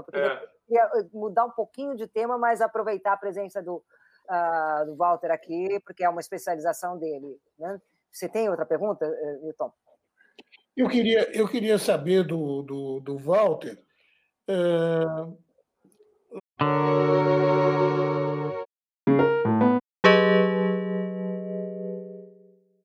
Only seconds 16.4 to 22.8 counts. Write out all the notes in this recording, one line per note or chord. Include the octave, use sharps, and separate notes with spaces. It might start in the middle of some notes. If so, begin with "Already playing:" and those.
D3 F#4 A#4 C#5
C#3
A#4
A2
B3
F#3 G4 G#4 B4 D#5